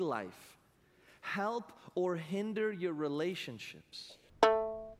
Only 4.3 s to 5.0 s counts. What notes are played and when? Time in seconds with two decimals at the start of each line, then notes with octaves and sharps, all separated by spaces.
4.43 A3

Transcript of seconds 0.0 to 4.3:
life, help or hinder your relationships,